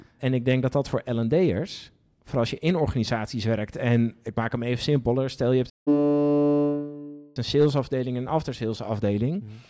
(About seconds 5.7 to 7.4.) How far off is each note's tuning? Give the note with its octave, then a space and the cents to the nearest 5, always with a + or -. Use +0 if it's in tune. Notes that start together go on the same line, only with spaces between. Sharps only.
D3 -10